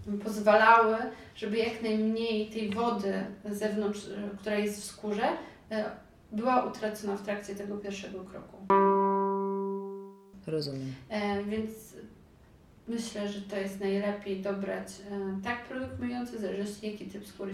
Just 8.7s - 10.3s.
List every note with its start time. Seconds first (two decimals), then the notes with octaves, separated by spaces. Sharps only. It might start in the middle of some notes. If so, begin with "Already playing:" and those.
Already playing: G3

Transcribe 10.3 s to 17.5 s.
Rozumiem. Więc myślę, że to jest najlepiej dobrać e, tak produkt myjący, w zależności jaki typ skóry